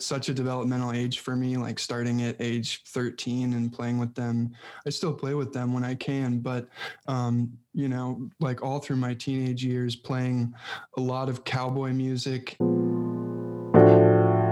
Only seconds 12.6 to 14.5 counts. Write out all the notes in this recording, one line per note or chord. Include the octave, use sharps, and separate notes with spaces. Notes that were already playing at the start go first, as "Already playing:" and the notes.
Already playing: A#2 F3 G#3 B3
A2 F3 A3 D4 F#4